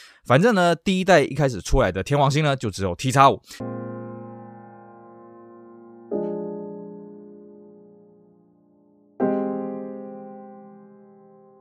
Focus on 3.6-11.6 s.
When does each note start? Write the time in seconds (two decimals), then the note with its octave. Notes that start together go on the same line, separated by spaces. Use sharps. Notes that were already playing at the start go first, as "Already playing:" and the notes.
Already playing: A#2 G#3 C4
6.11 F3 G#3 D4 G#4
9.20 G#3 C4 G4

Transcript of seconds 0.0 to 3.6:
反正呢，第一代一开始出来的天王星呢，就只有 T 叉五。